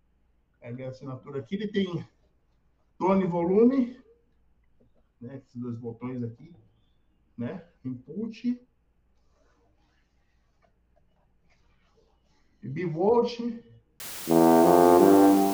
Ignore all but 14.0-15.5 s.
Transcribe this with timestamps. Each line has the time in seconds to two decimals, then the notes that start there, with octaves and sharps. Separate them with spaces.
14.28 E2
14.63 F2
14.99 G2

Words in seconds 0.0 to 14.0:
É a minha assinatura aqui. Ele tem tone e volume, né? Esses dois botões aqui, né? Input. Bivolt.